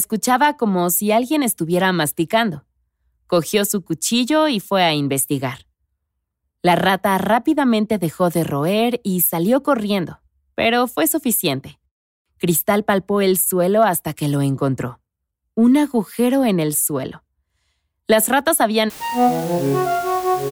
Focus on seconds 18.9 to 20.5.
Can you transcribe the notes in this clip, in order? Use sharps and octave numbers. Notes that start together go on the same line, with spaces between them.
A#5
B3
E3
F3
C#3
F#4
F5
F#4
F#4
C#3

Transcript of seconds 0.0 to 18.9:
escuchaba como si alguien estuviera masticando. Cogió su cuchillo y fue a investigar. La rata rápidamente dejó de roer y salió corriendo, pero fue suficiente. Cristal palpó el suelo hasta que lo encontró. Un agujero en el suelo. Las ratas habían